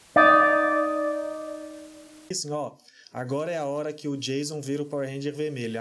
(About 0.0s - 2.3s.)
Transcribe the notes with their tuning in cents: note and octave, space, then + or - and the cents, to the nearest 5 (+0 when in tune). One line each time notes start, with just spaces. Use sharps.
D#4 +0 D5 +0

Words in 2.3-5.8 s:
assim, ó Agora é a hora que o Jason vira o Power Ranger vermelho.